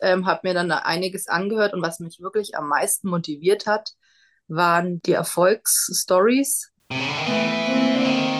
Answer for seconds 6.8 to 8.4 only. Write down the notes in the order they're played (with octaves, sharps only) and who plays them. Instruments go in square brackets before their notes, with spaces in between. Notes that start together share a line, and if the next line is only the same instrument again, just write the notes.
[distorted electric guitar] C3
C#3
D3
D#3
[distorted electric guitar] E3 [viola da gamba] A3 B3
[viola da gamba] A#3 C4
[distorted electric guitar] D3
D#3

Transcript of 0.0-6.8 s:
ähm, habe mir dann da einiges angehört und was mich wirklich am meisten motiviert hat, waren die Erfolgsstories